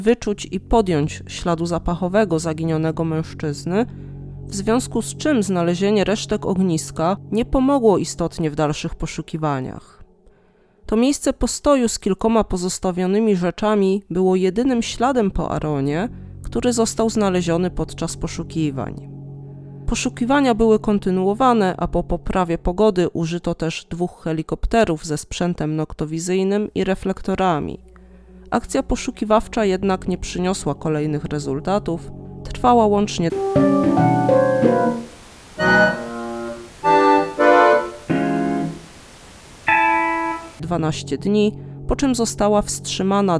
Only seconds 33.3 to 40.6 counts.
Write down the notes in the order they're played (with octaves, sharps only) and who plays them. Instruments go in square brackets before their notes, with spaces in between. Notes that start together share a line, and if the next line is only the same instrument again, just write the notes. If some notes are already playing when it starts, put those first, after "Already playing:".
[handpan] G4
D3 G3 C#4 D5
D4 E4
B2 E3 F#5
C5 C#5
A#3 D#4 F#4 A#4 B4
[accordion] D2 B2 E3 F#3 D#5 F#6
A#2
E3 D4 G4 A5
A#3 D4 F4 A4 B4 D5
[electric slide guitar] E3 G#3 C#4 D#4 F4
[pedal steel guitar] E4 G#5 A5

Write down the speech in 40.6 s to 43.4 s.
12 dni, po czym została wstrzymana